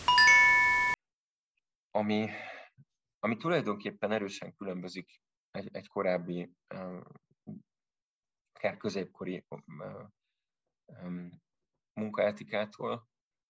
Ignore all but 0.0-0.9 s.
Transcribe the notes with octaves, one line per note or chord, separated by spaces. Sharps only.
B5
A6
C#7